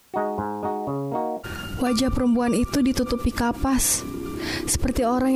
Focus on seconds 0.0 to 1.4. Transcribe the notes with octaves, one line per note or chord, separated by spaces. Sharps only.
G#3 D#4 F#4
G#2
G#3 D#4 F#4
C#3
A#3 D#4 F#4